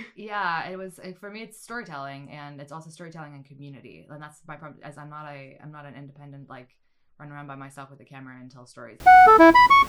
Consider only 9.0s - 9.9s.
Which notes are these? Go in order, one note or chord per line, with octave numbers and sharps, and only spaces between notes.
F#5
A4
E4
B5
C#6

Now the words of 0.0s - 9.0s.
yeah, it was for me. It's storytelling, and it's also storytelling and community, and that's my problem. As I'm not a I'm not an independent like run around by myself with a camera and tell stories.